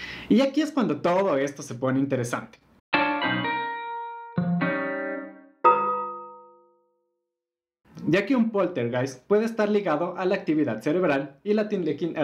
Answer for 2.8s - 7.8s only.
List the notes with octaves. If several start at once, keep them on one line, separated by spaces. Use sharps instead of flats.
D4 F4 C#5 D5 A5
B1 C#4 D#4 C5 B5
A#4
F3
G3 C#4 D#4
F4 B4 A#5 D#6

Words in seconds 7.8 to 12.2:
ya que un poltergeist puede estar ligado a la actividad cerebral y la, telequin- a